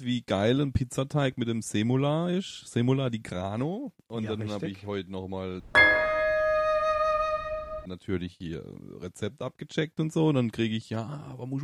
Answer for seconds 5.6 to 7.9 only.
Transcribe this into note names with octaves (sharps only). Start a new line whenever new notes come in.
D#5 G#6 C7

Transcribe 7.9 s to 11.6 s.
natürlich hier Rezept abgecheckt und so. Und dann kriege ich, ja, aber muss